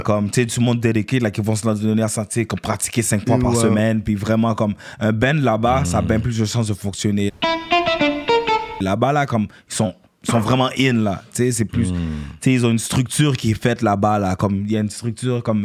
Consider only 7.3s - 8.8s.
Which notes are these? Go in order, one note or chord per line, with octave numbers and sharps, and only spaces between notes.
E4
F4
E4
D4
A#4
A4